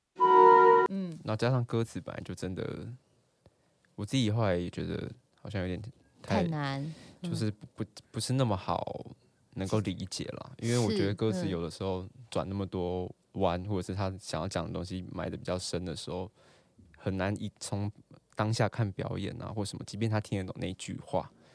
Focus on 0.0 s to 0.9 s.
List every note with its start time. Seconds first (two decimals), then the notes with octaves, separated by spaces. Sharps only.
0.20 F#4 A#4 B5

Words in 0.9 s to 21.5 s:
嗯，然后加上歌词本来就真的。我自己后来也觉得好像有点太难，就是不不不是那么好能够理解了，因为我觉得歌词有的时候转那么多弯，或者是他想要讲的东西埋的比较深的时候，很难一从当下看表演啊或什么，即便他听得懂那句话，